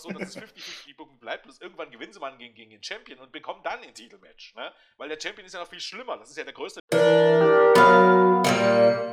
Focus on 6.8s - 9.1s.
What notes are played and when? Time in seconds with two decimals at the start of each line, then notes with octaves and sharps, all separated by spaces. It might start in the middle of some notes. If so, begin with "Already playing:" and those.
6.92 E3 D4 A#4
7.41 G4
7.75 F#3 B3 F5
8.44 A#2 G3 A#3 C#7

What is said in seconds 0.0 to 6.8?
so, dass es 50-50 bleibt, bloß irgendwann gewinnen sie mal gegen, gegen den Champion und bekommen dann ein Titelmatch. Ne? Weil der Champion ist ja noch viel schlimmer. Das ist ja der größte